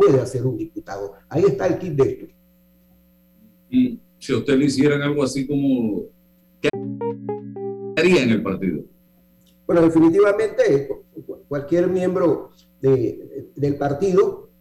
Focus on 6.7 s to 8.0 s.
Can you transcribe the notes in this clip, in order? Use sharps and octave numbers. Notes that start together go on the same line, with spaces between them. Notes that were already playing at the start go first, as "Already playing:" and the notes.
A#2 G#3 C#4 G4
A#4
G#4
G4